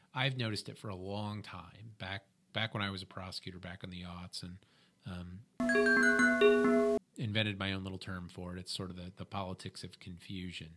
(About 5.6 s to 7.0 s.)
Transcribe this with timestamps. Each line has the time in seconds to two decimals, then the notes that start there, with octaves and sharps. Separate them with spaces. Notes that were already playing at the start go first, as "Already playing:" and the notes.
Already playing: B3
5.69 G#6
5.75 G#4
5.86 G6
5.97 B3
6.03 F#6
6.19 B3 F#6
6.41 G#4
6.65 B3